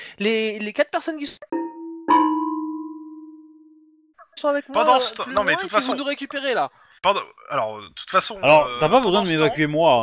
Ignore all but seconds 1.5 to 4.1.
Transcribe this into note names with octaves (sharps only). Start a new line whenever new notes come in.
E4
D#4 E4 B5 C6